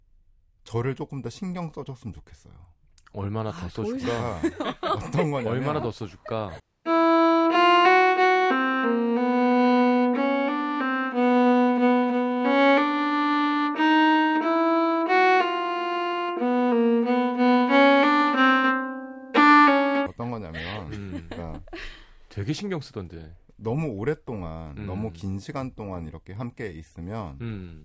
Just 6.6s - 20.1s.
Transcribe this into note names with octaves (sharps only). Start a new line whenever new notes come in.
E4
F4
F#4
F#4
C4
A#3
B3
C#4
D4
C4
B3
B3
B3
C#4
D4
D#4
E4
F#4
F4
B3
A#3
B3
B3
C#4
D4
C4
D4
C#4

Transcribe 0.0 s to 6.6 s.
저를 조금 더 신경 써줬으면 좋겠어요. 얼마나 더 아, 더 써줄까? 어떤 거냐면 얼마나 더 써줄까?